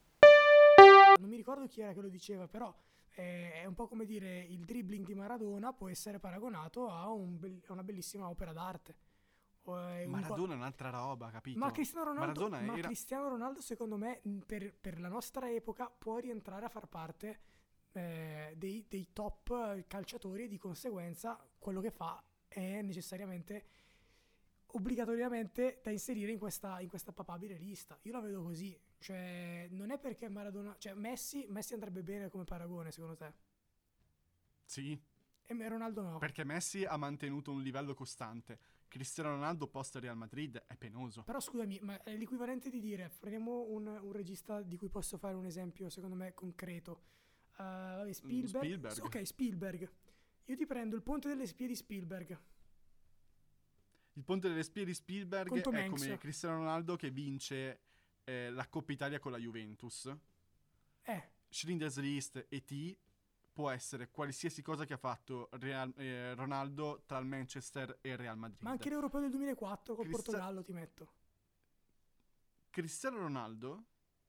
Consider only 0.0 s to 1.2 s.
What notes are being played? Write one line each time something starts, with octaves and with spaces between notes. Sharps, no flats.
D5
G4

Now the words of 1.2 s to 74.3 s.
Non mi ricordo chi era che lo diceva, però eh, è un po' come dire il dribbling di Maradona può essere paragonato a, un bell- a una bellissima opera d'arte. Qua- Maradona è un'altra roba, capito? ma Cristiano Ronaldo, ma era... Cristiano Ronaldo, secondo me, per, per la nostra epoca, può rientrare a far parte eh, dei, dei top eh, calciatori e di conseguenza quello che fa è necessariamente obbligatoriamente da inserire in questa, in questa papabile lista. Io la vedo così. Cioè, non è perché Maradona. Cioè, Messi, Messi andrebbe bene come paragone, secondo te? Sì, E Ronaldo no. perché Messi ha mantenuto un livello costante. Cristiano Ronaldo post Real Madrid è penoso. Però scusami, ma è l'equivalente di dire, prendiamo un, un regista di cui posso fare un esempio, secondo me, concreto. Uh, Spielberg. Spielberg. Ok, Spielberg. Io ti prendo il ponte delle spie di Spielberg. Il ponte delle spie di Spielberg Con Tom è Hanks. come Cristiano Ronaldo che vince eh, la Coppa Italia con la Juventus. Eh, Schindler's List e T può essere qualsiasi cosa che ha fatto Real- eh, Ronaldo tra il Manchester e il Real Madrid. ma anche l'Europeo del 2004 col Crista- Portogallo ti metto. Cristiano Ronaldo